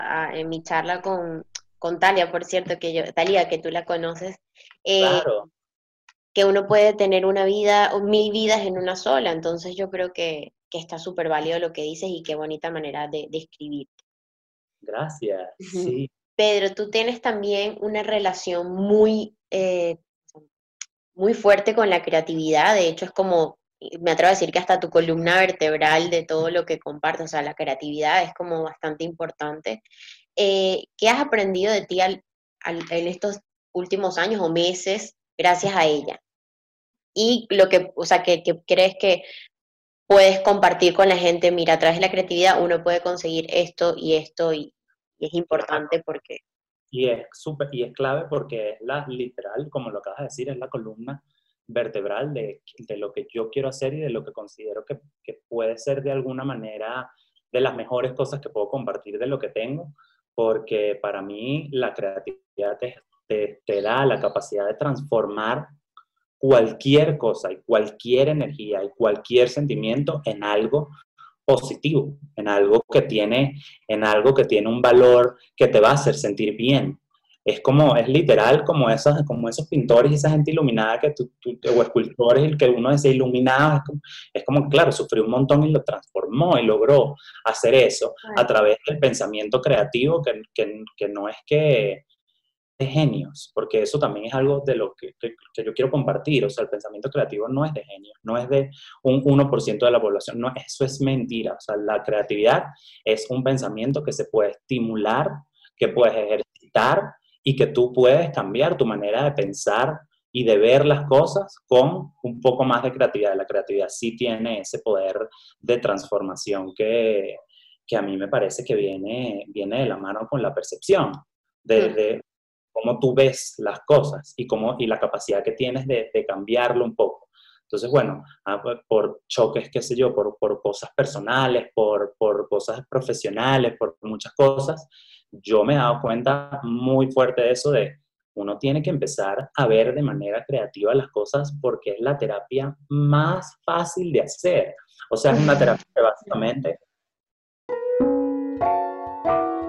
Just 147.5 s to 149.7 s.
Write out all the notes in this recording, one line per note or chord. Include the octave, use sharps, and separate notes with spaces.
A#4 B4
C#4
C#4 F#4 F5 A5
E4 A#4 E5 F#5 D6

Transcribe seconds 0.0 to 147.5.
en mi charla con, con Talia, por cierto, que yo, Talia, que tú la conoces, eh, claro que uno puede tener una vida o mil vidas en una sola. Entonces yo creo que, está súper válido lo que dices y qué bonita manera de, escribir. Gracias. Sí. Pedro, tú tienes también una relación muy, eh, muy fuerte con la creatividad. De hecho, es como, me atrevo a decir que hasta tu columna vertebral de todo lo que compartes, o sea, la creatividad es como bastante importante. Eh, ¿Qué has aprendido de ti en estos últimos años o meses gracias a ella? y lo que, o sea, que, crees que puedes compartir con la gente, mira, a través de la creatividad uno puede conseguir esto y esto y, es importante porque... Y es, súper y es clave porque es la literal, como lo acabas de decir, es la columna vertebral de, de lo que yo quiero hacer y de lo que considero que, que, puede ser de alguna manera de las mejores cosas que puedo compartir de lo que tengo, porque para mí la creatividad te, te, te da la capacidad de transformar cualquier cosa y cualquier energía y cualquier sentimiento en algo positivo, en algo que tiene, en algo que tiene un valor que te va a hacer sentir bien. Es como, es literal como esos, como esos pintores y esa gente iluminada que tú, o escultores, el que uno desea iluminado, es como, claro, sufrió un montón y lo transformó y logró hacer eso a través del pensamiento creativo, que, que, que no es que, de genios, porque eso también es algo de lo que, yo quiero compartir, o sea, el pensamiento creativo no es de genios, no es de un 1% de la población, no, eso es mentira, o sea, la creatividad es un pensamiento que se puede estimular, que puedes ejercitar y que tú puedes cambiar tu manera de pensar y de ver las cosas con un poco más de creatividad. La creatividad sí tiene ese poder de transformación que, que a mí me parece que viene, viene de la mano con la percepción. De, cómo tú ves las cosas y, cómo, y la capacidad que tienes de, cambiarlo un poco. Entonces, bueno, ah, por choques, qué sé yo, por, por cosas personales, por, por cosas profesionales, por muchas cosas, yo me he dado cuenta muy fuerte de eso, de uno tiene que empezar a ver de manera creativa las cosas porque es la terapia más fácil de hacer. O sea, es una terapia que básicamente